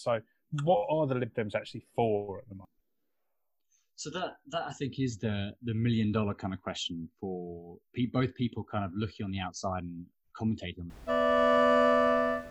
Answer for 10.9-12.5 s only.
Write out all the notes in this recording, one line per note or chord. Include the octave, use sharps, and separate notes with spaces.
B3 D5 E5